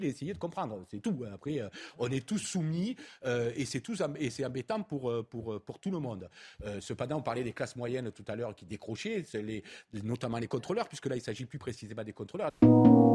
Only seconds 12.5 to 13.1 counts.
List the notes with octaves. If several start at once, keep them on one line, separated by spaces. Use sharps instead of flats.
A#2 B3 D#4
A#3 C#4